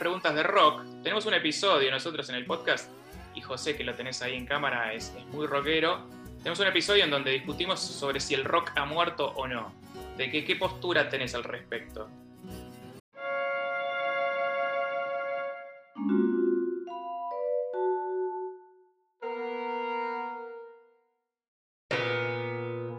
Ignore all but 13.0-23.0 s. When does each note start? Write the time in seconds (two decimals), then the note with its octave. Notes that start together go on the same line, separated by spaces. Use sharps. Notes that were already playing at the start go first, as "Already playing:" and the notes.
13.17 C#5 F5
15.95 G#3 A#3 C#4 D4
16.09 C4 F4 F#4
16.87 F5 B5
17.31 B4 D5
17.73 F#4 A5
19.22 A#3 B3 A#4
21.91 A#2 B3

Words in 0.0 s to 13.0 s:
preguntas de rock. Tenemos un episodio nosotros en el podcast, y José, que lo tenés ahí en cámara, es, muy rockero. Tenemos un episodio en donde discutimos sobre si el rock ha muerto o no. ¿De qué, qué postura tenés al respecto?